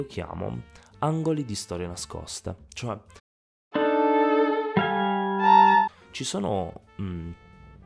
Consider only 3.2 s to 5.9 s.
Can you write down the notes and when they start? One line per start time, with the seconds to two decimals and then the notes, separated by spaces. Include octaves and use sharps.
3.75 D4 D#4 A4
4.77 G3 F5 G#5
5.40 A5 A#5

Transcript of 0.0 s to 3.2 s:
chiamo angoli di storie nascoste. Cioè,